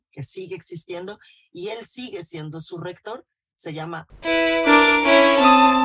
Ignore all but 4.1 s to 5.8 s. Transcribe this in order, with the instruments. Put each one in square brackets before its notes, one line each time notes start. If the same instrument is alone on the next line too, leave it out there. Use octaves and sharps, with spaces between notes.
[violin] E4 B4
[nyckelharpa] D4 A#4 [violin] D6 D7
[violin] C#4 E4 [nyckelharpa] C#5
[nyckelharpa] C4 D#6 [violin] A5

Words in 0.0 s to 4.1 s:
que sigue existiendo y él sigue siendo su rector, se llama